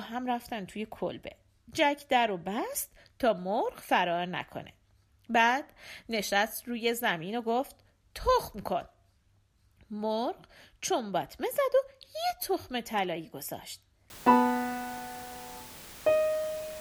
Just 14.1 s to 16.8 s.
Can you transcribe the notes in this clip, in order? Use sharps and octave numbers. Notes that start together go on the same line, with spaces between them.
B3 A5 B5
D#5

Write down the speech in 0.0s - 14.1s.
هم رفتن توی کلبه. جک در و بست تا مرغ فرار نکنه. بعد نشست روی زمین و گفت تخم کن. مرغ چنبات مزد و یه تخم طلایی گذاشت.